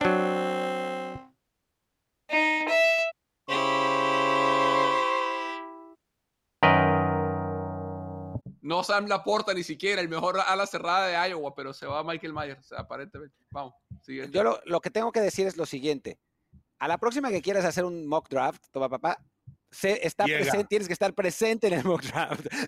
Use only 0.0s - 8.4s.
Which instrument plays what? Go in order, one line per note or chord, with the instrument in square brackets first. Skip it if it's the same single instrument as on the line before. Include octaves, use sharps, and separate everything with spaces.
[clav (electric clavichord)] F#3 D4 [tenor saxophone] C4
[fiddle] D#4
E5
[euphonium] C#3 [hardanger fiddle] E4 G4 [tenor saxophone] C5 [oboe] C#6
[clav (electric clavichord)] F#2 D#3 A#4 B4 D#5 G5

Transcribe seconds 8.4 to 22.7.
No Sam Laporta ni siquiera, el mejor ala cerrada de Iowa, pero se va Michael Myers, aparentemente. Vamos, Yo lo, lo, que tengo que decir es lo siguiente. A la próxima que quieras hacer un mock draft, toma papá, está presente, tienes que estar presente en el mock draft.